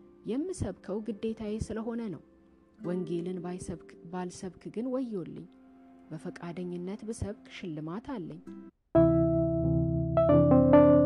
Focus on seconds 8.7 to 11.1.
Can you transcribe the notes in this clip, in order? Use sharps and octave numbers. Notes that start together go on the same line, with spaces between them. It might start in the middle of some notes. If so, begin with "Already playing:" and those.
D2 C3 E3 E4 E5
D2 C3 E3
E5
F2 C3 E3 D4 D5
C4 C5
D4 D5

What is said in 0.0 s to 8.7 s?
የምሰብከው ግዴታዬ ስለሆነ ነው። ወንጌልን ባልሰብክ ግን ወዮልኝ። በፈቃደኝነት ብሰብክ ሽልማት አለኝ።